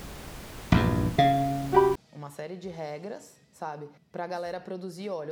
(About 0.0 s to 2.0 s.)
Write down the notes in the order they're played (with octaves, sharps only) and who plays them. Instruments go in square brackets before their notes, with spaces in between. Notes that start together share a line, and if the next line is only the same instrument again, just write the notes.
[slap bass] A#1 E2 G2
[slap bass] C#3 [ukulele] F5
[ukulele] F#4 G4 B5